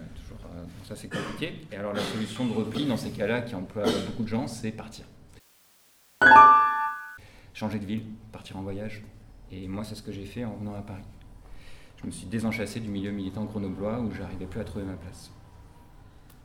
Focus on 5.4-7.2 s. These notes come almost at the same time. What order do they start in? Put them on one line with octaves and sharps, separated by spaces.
F#6 G#6 A5 D6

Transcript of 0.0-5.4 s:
toujours, euh, ça c'est compliqué. Et alors la solution de repli dans ces cas-là, qui emploie beaucoup de gens, c'est partir.